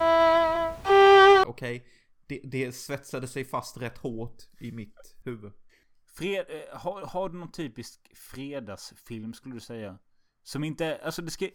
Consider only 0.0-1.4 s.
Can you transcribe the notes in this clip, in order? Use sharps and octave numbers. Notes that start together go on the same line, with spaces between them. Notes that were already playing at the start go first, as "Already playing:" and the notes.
Already playing: E4
G4